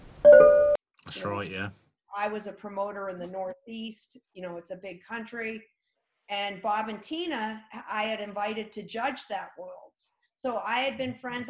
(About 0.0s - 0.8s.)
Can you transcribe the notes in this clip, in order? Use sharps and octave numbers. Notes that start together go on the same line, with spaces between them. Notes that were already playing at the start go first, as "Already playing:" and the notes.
D5
C5
A4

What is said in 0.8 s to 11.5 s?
That's Yeah. right. Yeah. I was a promoter in the Northeast. You know, it's a big country. And Bob and Tina, I had invited to judge that Worlds. So I had been friends.